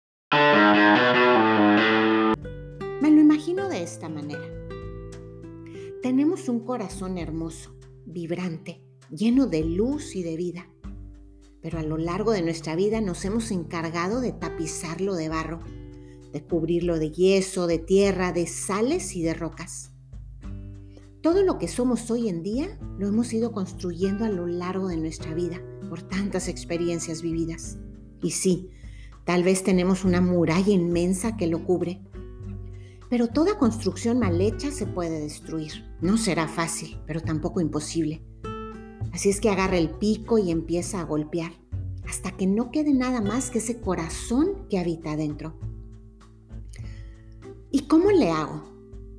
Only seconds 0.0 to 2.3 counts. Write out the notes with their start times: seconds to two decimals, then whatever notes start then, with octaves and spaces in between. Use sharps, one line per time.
0.33 D3
0.53 G#2
0.74 G#2
0.95 B2
1.14 B2
1.35 A2
1.56 G#2
1.77 A2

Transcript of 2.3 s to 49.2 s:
Me lo imagino de esta manera. Tenemos un corazón hermoso, vibrante, lleno de luz y de vida pero a lo largo de nuestra vida nos hemos encargado de tapizarlo de barro, de cubrirlo de yeso, de tierra, de sales y de rocas. Todo lo que somos hoy en día lo hemos ido construyendo a lo largo de nuestra vida por tantas experiencias vividas. Y sí, tal vez tenemos una muralla inmensa que lo cubre, pero toda construcción mal hecha se puede destruir. No será fácil, pero tampoco imposible. Así es que agarra el pico y empieza a golpear hasta que no quede nada más que ese corazón que habita adentro. ¿Y cómo le hago?